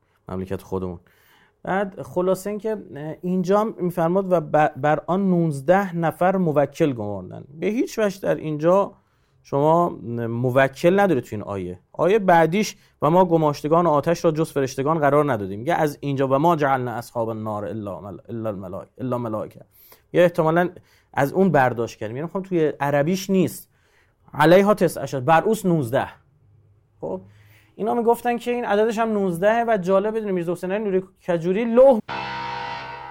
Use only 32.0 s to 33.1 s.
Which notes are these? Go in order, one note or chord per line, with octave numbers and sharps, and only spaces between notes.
C2 A4 B4 A#5